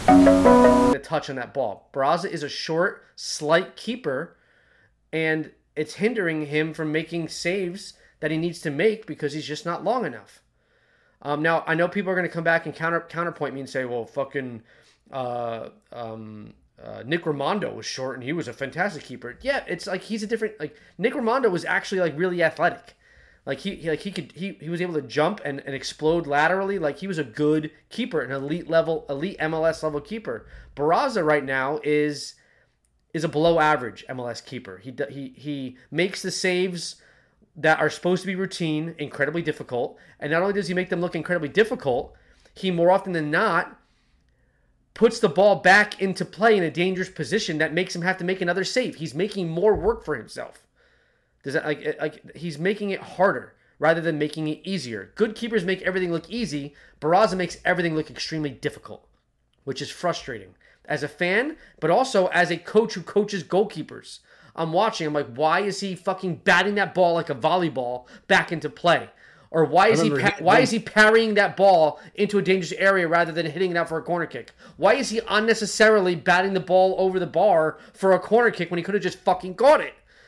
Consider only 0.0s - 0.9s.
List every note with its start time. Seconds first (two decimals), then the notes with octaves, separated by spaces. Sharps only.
0.08 F#2 D#5 F#5
0.26 C#5 E5
0.45 B3 C#5 E5
0.64 B4 D#5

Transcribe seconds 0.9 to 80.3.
a touch on that ball. Barraza is a short, slight keeper, and it's hindering him from making saves that he needs to make because he's just not long enough. Um, now I know people are going to come back and counter counterpoint me and say, "Well, fucking uh, um, uh, Nick Rimando was short and he was a fantastic keeper." Yeah, it's like he's a different like Nick Rimando was actually like really athletic. Like he, like he could he, he was able to jump and, and explode laterally. Like he was a good keeper, an elite level, elite MLS level keeper. Barraza right now is is a below average MLS keeper. He he he makes the saves that are supposed to be routine incredibly difficult, and not only does he make them look incredibly difficult, he more often than not puts the ball back into play in a dangerous position that makes him have to make another save. He's making more work for himself. Does that like like he's making it harder rather than making it easier? Good keepers make everything look easy. Barraza makes everything look extremely difficult, which is frustrating as a fan, but also as a coach who coaches goalkeepers. I'm watching. I'm like, why is he fucking batting that ball like a volleyball back into play? Or why is he pa- why is he parrying that ball into a dangerous area rather than hitting it out for a corner kick? Why is he unnecessarily batting the ball over the bar for a corner kick when he could have just fucking caught it?